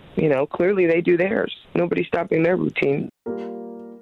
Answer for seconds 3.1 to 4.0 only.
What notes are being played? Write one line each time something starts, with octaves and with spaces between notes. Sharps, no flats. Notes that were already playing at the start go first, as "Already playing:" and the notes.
G3 A#3 F4 A#4